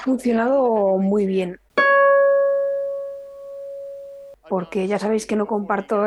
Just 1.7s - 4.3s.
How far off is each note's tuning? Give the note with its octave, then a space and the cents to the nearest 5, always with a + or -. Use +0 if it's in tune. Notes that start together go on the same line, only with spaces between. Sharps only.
C#5 +5